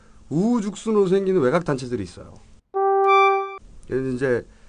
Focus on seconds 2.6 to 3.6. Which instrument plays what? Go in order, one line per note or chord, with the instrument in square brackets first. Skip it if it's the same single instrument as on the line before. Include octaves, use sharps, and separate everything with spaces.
[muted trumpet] G4
[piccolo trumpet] D6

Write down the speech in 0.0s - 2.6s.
우후죽순으로 생기는 외곽 단체들이 있어요.